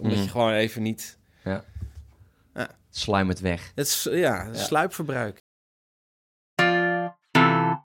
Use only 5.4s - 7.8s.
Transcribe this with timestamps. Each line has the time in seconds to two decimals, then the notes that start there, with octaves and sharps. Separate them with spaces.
6.59 F3 F4 D5
7.35 C3 E3 F4 A4